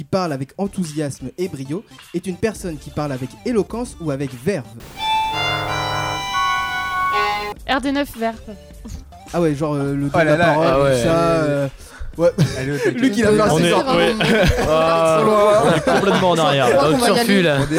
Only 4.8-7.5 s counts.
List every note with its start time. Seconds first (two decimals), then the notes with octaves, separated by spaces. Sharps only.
4.96 G5 A5
5.32 G#2 D3 F5
5.69 G5 B5
6.33 F#5 C#6
7.12 G#3 G#4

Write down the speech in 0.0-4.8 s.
parle avec enthousiasme et brio est une personne qui parle avec éloquence ou avec verve.